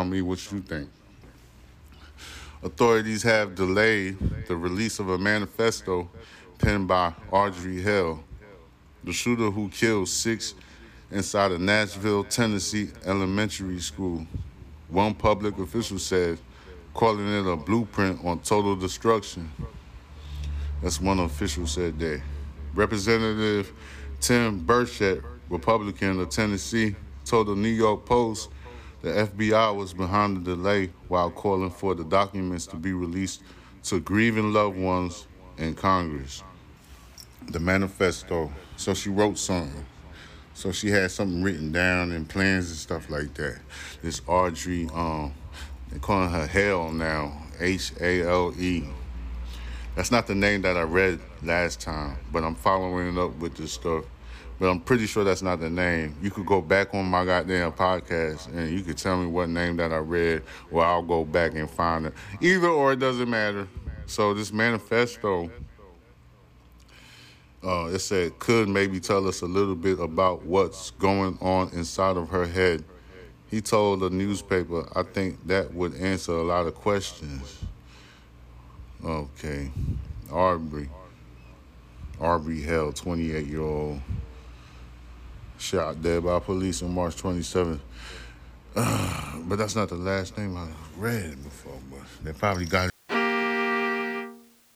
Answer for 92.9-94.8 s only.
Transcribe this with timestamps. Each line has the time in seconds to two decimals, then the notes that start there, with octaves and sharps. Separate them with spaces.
93.10 A#3 G4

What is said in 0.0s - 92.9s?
me what you think. Authorities have delayed the release of a manifesto penned by Audrey Hale, the shooter who killed six inside a Nashville, Tennessee elementary school. One public official said, calling it a blueprint on total destruction. That's one official said that. Representative Tim Burchett, Republican of Tennessee, told the New York Post the FBI was behind the delay while calling for the documents to be released to grieving loved ones in Congress. The manifesto. So she wrote something. So she had something written down and plans and stuff like that. This Audrey, um, they're calling her Hale now, H A L E. That's not the name that I read last time, but I'm following up with this stuff. But I'm pretty sure that's not the name. You could go back on my goddamn podcast and you could tell me what name that I read, or I'll go back and find it. Either or, it doesn't matter. So this manifesto, uh, it said could maybe tell us a little bit about what's going on inside of her head. He told the newspaper, I think that would answer a lot of questions. Okay. Aubrey. Aubrey Hell, 28 year old. Shot dead by police on March 27th. Uh, but that's not the last name I read before, but they probably got